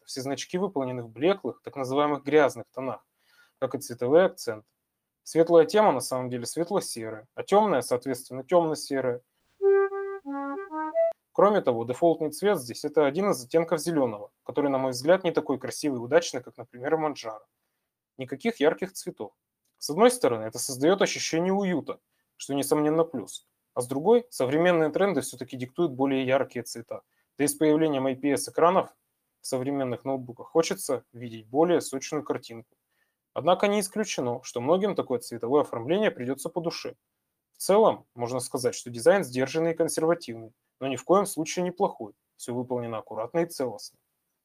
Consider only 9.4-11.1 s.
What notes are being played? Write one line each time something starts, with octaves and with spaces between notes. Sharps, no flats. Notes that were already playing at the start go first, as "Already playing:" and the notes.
G4
G4
C#4
G4
D#4
E5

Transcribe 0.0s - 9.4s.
Все значки выполнены в блеклых, так называемых грязных тонах, как и цветовые акценты. Светлая тема на самом деле светло-серая, а темная, соответственно, темно-серая.